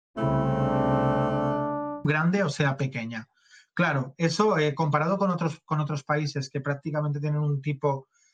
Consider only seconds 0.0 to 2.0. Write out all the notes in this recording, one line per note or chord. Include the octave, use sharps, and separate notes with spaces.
C2 C#3 A3 C4 E4
D4
D4